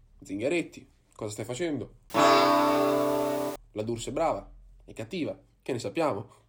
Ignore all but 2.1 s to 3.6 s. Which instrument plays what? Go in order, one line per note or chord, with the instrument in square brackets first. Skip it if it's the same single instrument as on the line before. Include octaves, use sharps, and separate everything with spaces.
[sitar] A2 C3 D4